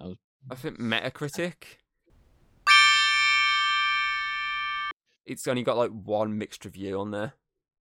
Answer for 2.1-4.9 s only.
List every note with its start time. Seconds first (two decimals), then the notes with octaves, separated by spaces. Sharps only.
2.67 D6 G6 A6 C#7 D7 G7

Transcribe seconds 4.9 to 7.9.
it's only got like one mixed review on there.